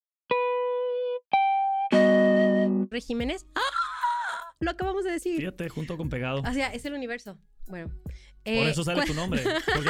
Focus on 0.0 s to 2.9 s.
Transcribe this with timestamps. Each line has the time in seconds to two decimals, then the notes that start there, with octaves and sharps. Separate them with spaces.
0.31 B4
1.33 G5
1.92 G3 B3 F#4 D#5